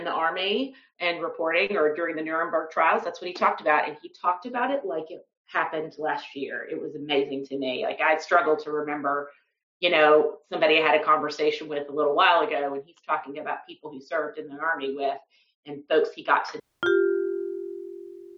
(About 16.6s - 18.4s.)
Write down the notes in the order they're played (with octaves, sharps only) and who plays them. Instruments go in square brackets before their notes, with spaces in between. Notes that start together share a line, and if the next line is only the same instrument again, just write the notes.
[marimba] F4 G4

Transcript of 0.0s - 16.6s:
in the army and reporting or during the Nuremberg trials, that's what he talked about. And he talked about it like it happened last year. It was amazing to me. Like I struggled to remember, you know, somebody I had a conversation with a little while ago and he's talking about people he served in the army with and folks he got to